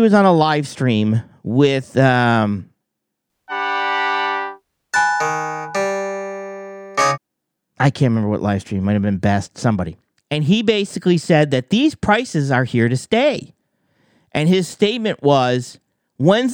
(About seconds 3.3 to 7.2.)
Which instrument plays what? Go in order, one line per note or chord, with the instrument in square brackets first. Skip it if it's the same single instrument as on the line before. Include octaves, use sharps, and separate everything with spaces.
[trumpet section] G3 D4 G4 F#5 A5 B5
[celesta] G#5 B5 F#6 [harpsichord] A5
[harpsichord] D#3
G3
[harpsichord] C#3 D#4 C#5 [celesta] D6 A#6 C#7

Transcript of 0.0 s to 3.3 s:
was on a live stream with um,